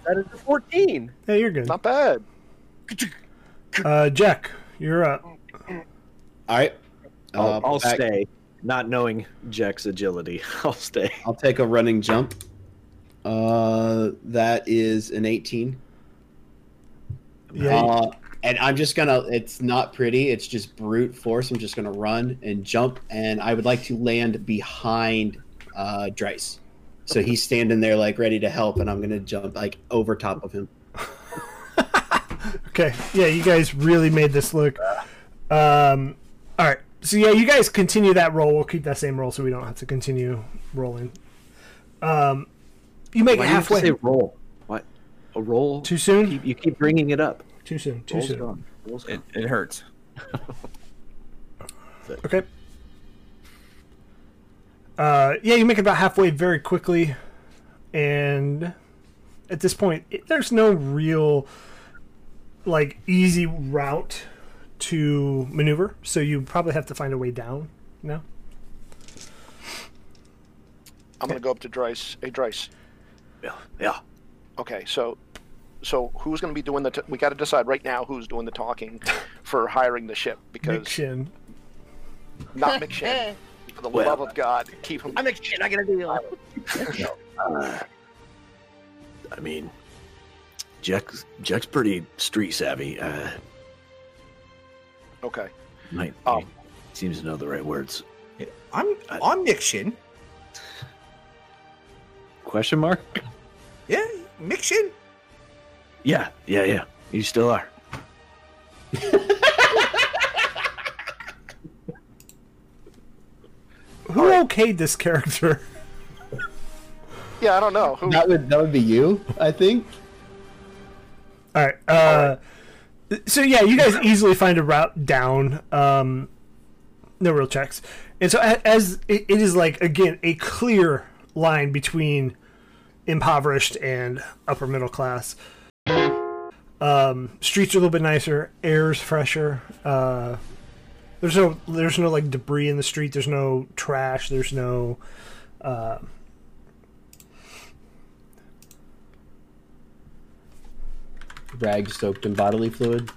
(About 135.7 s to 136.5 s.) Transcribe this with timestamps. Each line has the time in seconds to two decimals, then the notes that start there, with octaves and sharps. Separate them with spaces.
135.88 D#3 B4
135.96 D3 F4 G#4